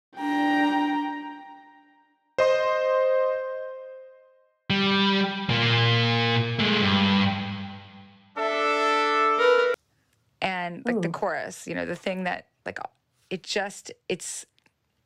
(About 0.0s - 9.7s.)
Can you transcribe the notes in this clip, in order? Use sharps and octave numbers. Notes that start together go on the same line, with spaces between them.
D4 G5 A#5
C5 D#5 C6
G3
A#2 A#3
G#3 A3
G2
D4 A4 E5
A#4 B4